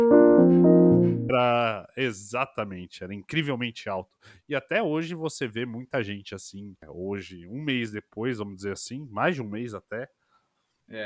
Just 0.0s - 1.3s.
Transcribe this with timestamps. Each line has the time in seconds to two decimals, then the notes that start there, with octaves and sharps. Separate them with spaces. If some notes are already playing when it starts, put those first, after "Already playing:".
Already playing: A#3
0.11 D4 F4
0.37 F3 C4
0.64 D#4 A#4 D#5
0.91 A#2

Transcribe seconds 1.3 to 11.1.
era exatamente, era incrivelmente alto. E até hoje você vê muita gente assim, hoje, um mês depois, vamos dizer assim, mais de um mês até, É.